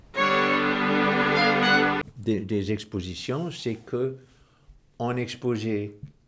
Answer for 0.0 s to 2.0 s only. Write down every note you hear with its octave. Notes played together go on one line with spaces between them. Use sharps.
D3 G3 B3 D4 C#5
F5
F#5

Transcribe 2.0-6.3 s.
des, des expositions, c'est que on exposait